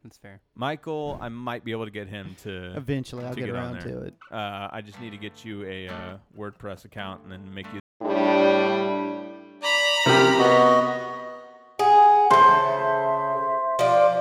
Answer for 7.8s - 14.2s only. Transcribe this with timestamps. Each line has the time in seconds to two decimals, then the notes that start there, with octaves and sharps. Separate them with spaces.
8.02 A2 G3 D4
9.63 D5 A#5 B5
10.06 C3 G4 A#4
10.39 B3 F#4 D#5
11.79 G#4 F#5
12.31 C#3 A4 C5 E5
13.79 F3 D5 F5